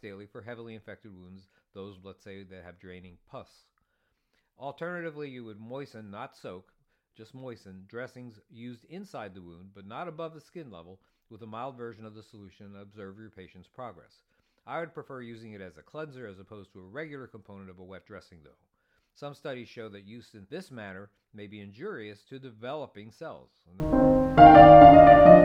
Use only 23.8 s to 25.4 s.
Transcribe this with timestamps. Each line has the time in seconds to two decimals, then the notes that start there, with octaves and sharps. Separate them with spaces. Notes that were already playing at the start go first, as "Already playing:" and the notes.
Already playing: D#3
23.93 C4
24.37 D#3 F5
24.46 G5
24.55 D5 F5
24.81 D4 F5
24.94 D#5
25.07 D5 F5
25.25 F3 D#5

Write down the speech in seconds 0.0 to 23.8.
daily for heavily infected wounds, those, let's say, that have draining pus. Alternatively, you would moisten, not soak, just moisten, dressings used inside the wound, but not above the skin level, with a mild version of the solution and observe your patient's progress. I would prefer using it as a cleanser as opposed to a regular component of a wet dressing, though. Some studies show that use in this manner may be injurious to developing cells, and